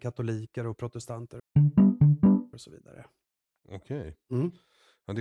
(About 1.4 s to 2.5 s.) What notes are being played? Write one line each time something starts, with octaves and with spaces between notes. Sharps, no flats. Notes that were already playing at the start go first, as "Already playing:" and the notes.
D3
G3 B3 D4
D3
G3 B3 D4